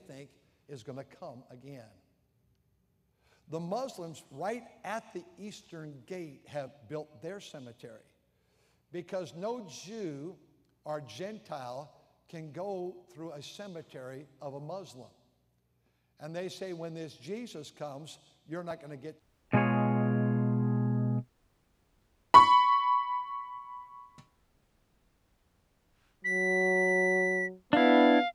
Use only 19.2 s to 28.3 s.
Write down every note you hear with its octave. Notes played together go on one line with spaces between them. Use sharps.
B2 G#3 F4 G#4 C#5
B5 C#6
F#3 B6
B3 D4 E4 F5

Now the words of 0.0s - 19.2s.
think is going to come again. The Muslims, right at the eastern gate, have built their cemetery because no Jew or Gentile can go through a cemetery of a Muslim. And they say, when this Jesus comes, you're not going to get